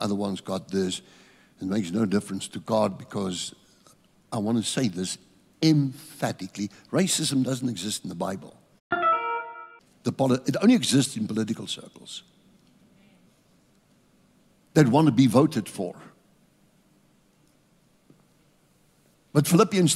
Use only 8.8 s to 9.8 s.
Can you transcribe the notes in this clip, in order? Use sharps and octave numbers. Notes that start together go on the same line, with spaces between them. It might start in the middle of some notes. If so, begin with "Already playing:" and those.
F4
E5
A#4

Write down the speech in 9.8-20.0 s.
The poli- it only exists in political circles that want to be voted for. But Philippians